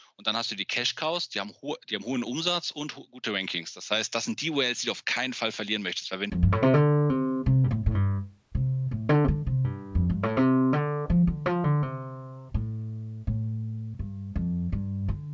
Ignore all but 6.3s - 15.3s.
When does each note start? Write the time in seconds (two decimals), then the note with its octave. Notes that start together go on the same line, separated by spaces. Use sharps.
6.32 F2
6.43 G2
6.52 A2
6.62 C3
6.74 D3
7.10 C3
7.46 C3
7.64 G2
7.71 A2
7.86 A2
7.95 G2
8.55 C3
8.91 A2
9.09 D3
9.24 C3
9.28 D3
9.47 C3
9.64 G2
9.95 F2
10.10 G2
10.23 A2
10.37 C3
10.73 D3
11.10 F3
11.27 D3
11.46 F3
11.64 D3
11.82 C3
12.54 A2
13.27 A2
13.99 G2
14.36 F2
14.72 G2
15.08 D3